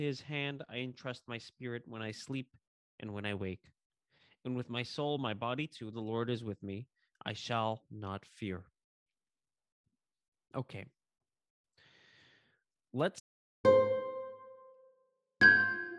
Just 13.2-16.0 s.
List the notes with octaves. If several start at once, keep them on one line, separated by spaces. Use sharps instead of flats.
C5
F4 G6 G#6